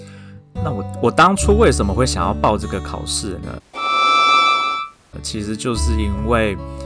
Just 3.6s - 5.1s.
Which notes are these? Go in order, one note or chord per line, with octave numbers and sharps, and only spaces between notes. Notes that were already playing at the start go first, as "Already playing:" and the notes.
D6 E6